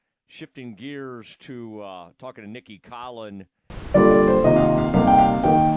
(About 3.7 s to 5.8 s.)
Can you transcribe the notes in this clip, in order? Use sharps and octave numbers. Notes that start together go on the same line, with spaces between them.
D3 G3 A#3 F4 D5
D5
C5
C3 D#3 A#3 F4 D#5
F5
D#5
F5
C3 G3 A#3 D#4 F5
G5
F5
D#3 A#3 D#4 G5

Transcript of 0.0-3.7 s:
shifting gears to uh, talking to Nicki Collen